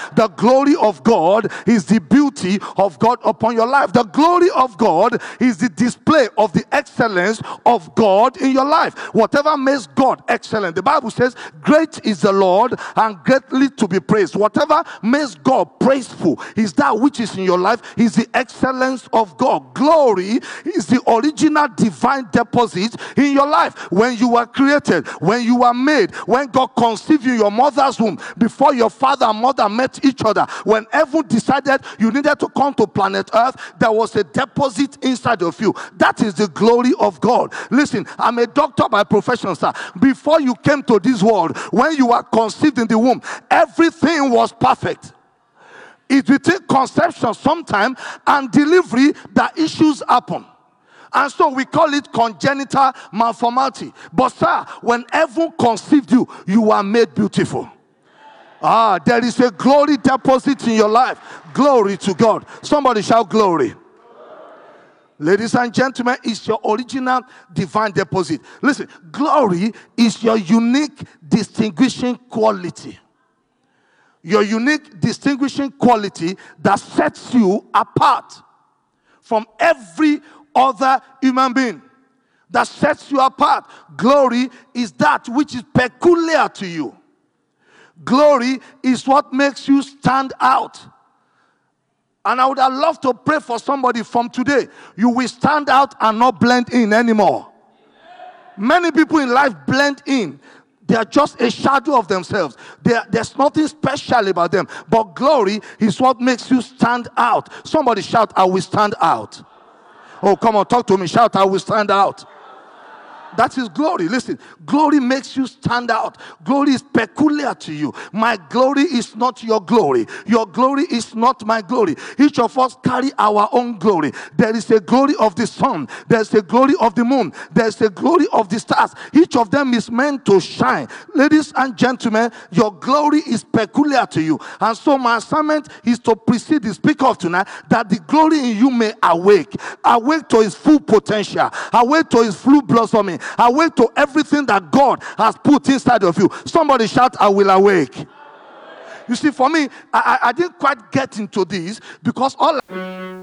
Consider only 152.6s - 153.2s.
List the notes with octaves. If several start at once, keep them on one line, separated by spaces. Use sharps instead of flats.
F#3